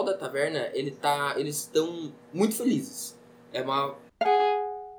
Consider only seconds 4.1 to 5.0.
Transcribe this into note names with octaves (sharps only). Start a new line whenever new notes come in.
F5
G#4 F#5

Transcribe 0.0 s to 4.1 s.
da taverna, ele tá, eles estão muito felizes. É uma